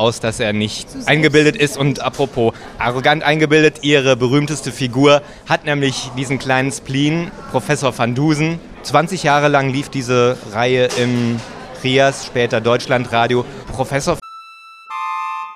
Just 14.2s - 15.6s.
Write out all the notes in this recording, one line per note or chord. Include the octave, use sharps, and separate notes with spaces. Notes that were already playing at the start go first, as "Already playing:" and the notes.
E6
A5 C6 D6 D#6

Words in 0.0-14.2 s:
aus, dass er nicht eingebildet ist. Und apropos arrogant eingebildet, ihre berühmteste Figur hat nämlich diesen kleinen Spleen, Professor van Dusen. 20 Jahre lang lief diese Reihe im Rias, später Deutschlandradio. Professor